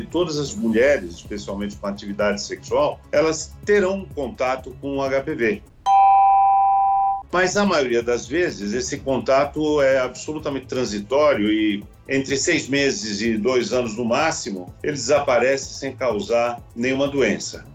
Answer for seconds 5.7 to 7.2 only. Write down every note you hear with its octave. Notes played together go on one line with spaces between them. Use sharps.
G5 B5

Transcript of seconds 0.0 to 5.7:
todas as mulheres, especialmente com atividade sexual, elas terão contato com o HPV.